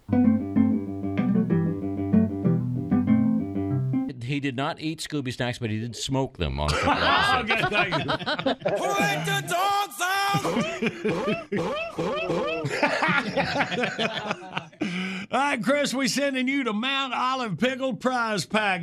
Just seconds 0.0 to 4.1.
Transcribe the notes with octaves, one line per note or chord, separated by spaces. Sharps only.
G2 B3
G2 A3 C4
G2
G2 A3 C4
G2
G2
G2
B2 G3 B3
G3
E2 F#3 A3
G2 E3 G3
G2
G2
G2
G2 F#3 A3
G2
B2 E3 G3
E2
G2
G2 G3 B3
B2 A3 C4
E2
G2
G2
C3
C4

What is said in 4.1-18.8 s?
He did not eat Scooby snacks, but he did smoke them on a couple Oh, episodes. okay, thank you. Who let the dogs out? All right, Chris, we sending you the Mount Olive Pickle Prize Pack.